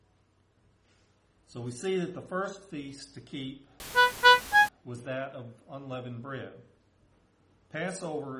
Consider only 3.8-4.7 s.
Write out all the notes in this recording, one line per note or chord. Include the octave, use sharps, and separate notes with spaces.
B4
B4
G#5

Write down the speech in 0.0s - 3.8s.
So we see that the first feast to keep